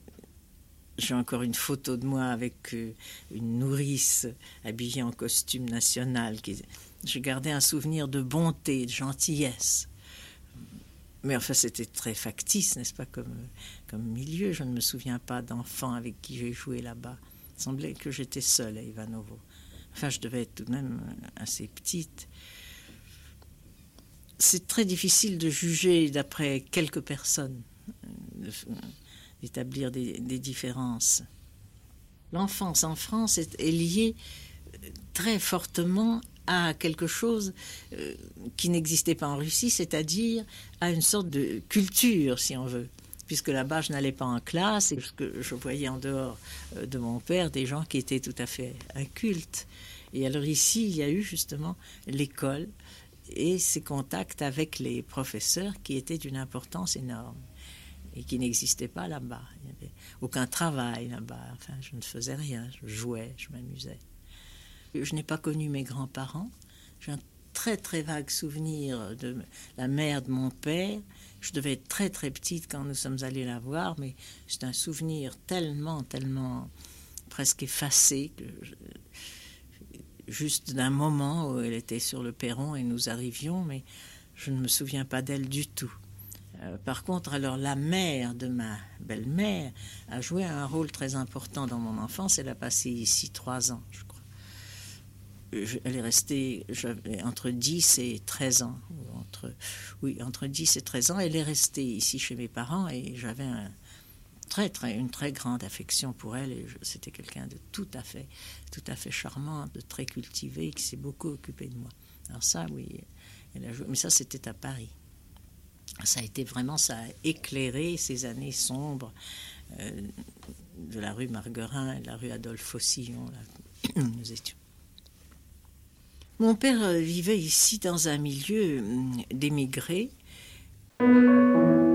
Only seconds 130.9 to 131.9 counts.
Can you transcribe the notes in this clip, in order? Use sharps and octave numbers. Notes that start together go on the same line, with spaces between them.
B3
C#5
E3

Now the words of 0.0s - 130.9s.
j'ai encore une photo de moi avec euh, une nourrice habillée en costume national. Qui, je gardais un souvenir de bonté, de gentillesse. Mais enfin, c'était très factice, n'est-ce pas, comme, milieu. Je ne me souviens pas d'enfants avec qui j'ai joué là-bas. Il semblait que j'étais seule à Ivanovo. Enfin, je devais être tout de même assez petite. C'est très difficile de juger d'après quelques personnes, d'établir des, différences. L'enfance en France est, est liée très fortement à quelque chose euh, qui n'existait pas en Russie, c'est-à-dire à une sorte de culture, si on veut. Puisque là-bas, je n'allais pas en classe et que je voyais en dehors euh, de mon père des gens qui étaient tout à fait incultes. Et alors ici, il y a eu justement l'école et ses contacts avec les professeurs qui étaient d'une importance énorme et qui n'existaient pas là-bas. Il n'y avait aucun travail là-bas. Enfin, je ne faisais rien. Je jouais, je m'amusais. Je n'ai pas connu mes grands-parents. J'ai un très très vague souvenir de la mère de mon père. Je devais être très très petite quand nous sommes allés la voir, mais c'est un souvenir tellement, tellement presque effacé que juste d'un moment où elle était sur le perron et nous arrivions, mais je ne me souviens pas d'elle du tout. Euh, par contre, alors la mère de ma belle-mère a joué un rôle très important dans mon enfance. Elle a passé ici trois ans, elle est restée entre 10 et 13 ans. entre, oui, entre 10 et 13 ans. Elle est restée ici chez mes parents et j'avais un, très, très, une très grande affection pour elle. Et c'était quelqu'un de tout à fait, tout à fait charmant, de très cultivé, qui s'est beaucoup occupé de moi. Alors ça, oui, elle a joué. Mais ça, c'était à Paris ça a été vraiment, ça a éclairé ces années sombres euh, de la rue Marguerin et de la rue Adolphe Faucillon, là nous étions. Mon père euh, vivait ici dans un milieu hum, d'émigrés